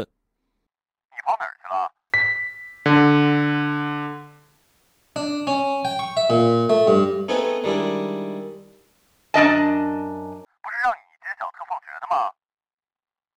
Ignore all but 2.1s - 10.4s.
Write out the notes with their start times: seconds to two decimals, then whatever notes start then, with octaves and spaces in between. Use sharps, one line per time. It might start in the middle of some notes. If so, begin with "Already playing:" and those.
2.14 B6
2.86 D3
5.16 D4
5.47 C#4
5.85 G5
5.99 C#6
6.17 E5
6.30 A#2
6.70 A3
6.87 G2
7.29 A3 B3 C4 D#4 G#4 B4
7.64 D#3 G3 G#3 D4 E4
9.34 F#2 D4 D#5 A5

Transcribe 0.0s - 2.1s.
你跑哪儿去了？